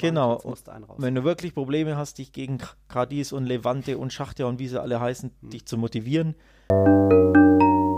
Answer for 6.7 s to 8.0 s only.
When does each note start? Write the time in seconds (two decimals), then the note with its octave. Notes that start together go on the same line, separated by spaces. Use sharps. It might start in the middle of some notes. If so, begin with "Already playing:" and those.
Already playing: G2 E5
6.86 D4
7.11 F#2 A#4
7.35 D4
7.61 A#5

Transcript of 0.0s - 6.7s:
genau, wenn du wirklich Probleme hast, dich gegen Cadiz und Levante und Schachter und wie sie alle heißen, mhm. dich zu motivieren,